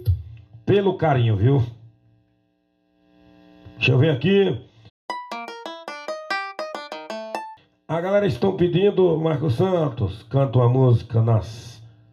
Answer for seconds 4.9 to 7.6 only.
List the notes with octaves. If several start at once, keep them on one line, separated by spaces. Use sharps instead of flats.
B5
A#3
A#4
E4
D4
D#5
G4
D#5
D4
D#3
A3
A5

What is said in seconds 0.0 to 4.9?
pelo carinho, viu? Deixa eu ver aqui.